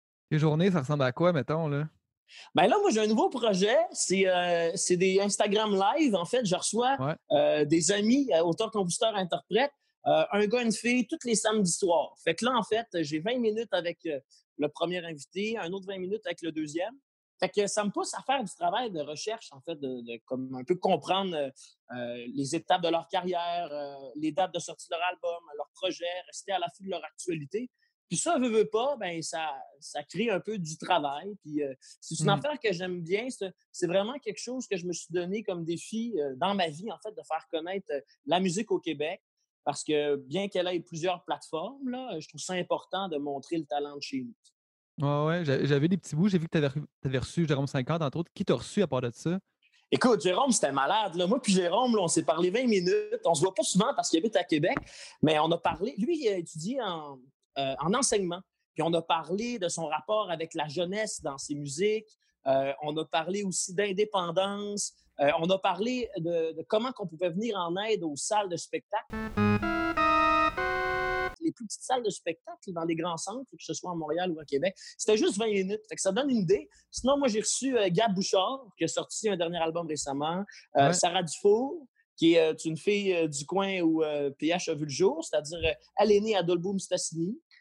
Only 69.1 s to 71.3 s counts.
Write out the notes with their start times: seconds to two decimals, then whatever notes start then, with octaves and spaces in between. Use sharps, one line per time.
69.13 A3
69.37 G#2 G#3 D#6
69.62 E4 F5
69.97 D#4 E5 A#5 D#6
70.57 F#4 C5